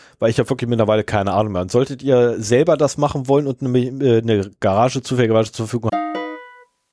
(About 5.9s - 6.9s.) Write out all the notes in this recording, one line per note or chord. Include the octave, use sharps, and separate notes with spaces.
D#4 F5
B4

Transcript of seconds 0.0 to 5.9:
weil ich habe wirklich mittlerweile keine Ahnung mehr. Und solltet ihr selber das machen wollen und eine, äh, eine Garage, Zufallgarage zur Verfügung